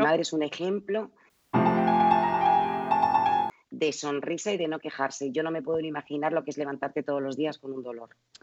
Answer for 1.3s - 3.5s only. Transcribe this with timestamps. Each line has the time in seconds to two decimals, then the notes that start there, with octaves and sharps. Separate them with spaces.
1.53 C2 C3 F3 A3 A5
1.65 A5
1.77 G5
1.87 G#5
2.00 G#5
2.11 A5
2.23 A#5
2.34 A5
2.41 G5
2.45 G#5
2.91 A5
3.02 A5
3.14 A5
3.26 G#5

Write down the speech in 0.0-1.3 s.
Mi madre es un ejemplo